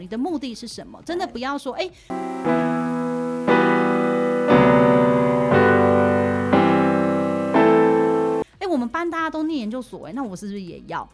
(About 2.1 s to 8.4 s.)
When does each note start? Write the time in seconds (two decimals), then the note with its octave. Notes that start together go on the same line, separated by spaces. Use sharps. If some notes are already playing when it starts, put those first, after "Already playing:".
Already playing: F#3 C4 E4 G4
2.45 E3 B3 E4
3.47 E3 G3 B3 F#4 B4
4.48 D2 C3 F#3 B3 D4
5.51 G2 D3 G3 B3 F#4
6.52 E3 G3 C4
7.54 E3 A3 C4 E4 A4